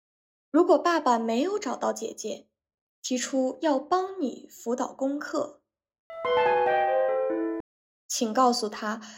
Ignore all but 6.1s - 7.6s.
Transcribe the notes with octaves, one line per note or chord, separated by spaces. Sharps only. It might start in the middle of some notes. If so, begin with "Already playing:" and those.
Already playing: E5
B4 C6
A5
F#4 G#5
D#5 G5
C5
A4
E4